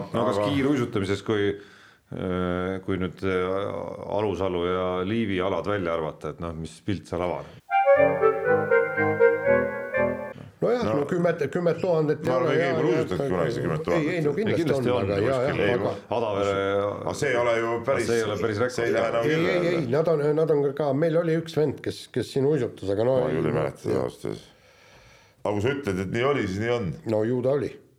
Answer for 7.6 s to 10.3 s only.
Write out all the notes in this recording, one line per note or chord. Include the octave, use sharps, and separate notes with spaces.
F5 G5
C#5
F#2 C#3 F3 C5 D5
G4 A4
G#2 D#3 G#3 A4 B4
A#4 C5
G#2 D#3 G#3 A#4 C5
A#4 C5
E2 B2 G#3 B4 C#5
E2 B2 G#3 C5 D5